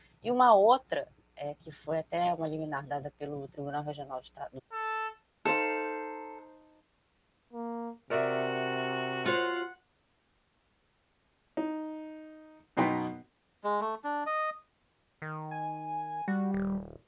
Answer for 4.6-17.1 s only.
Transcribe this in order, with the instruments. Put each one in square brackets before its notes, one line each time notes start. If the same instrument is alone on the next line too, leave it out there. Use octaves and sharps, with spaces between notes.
[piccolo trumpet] A4
[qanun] D#4 C5 F5 [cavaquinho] A4
[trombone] A#3
[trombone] C3 [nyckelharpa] F#4 [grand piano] A#4 D5 E5
[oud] F4 F#4 C5 [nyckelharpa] F#5
[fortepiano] D#4
F#2 B2 B3 D#4 G5 C6
[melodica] G#3
A3
D4
D#5
[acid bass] D#3
[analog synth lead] G#5
[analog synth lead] G3 [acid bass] F#4
[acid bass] D#1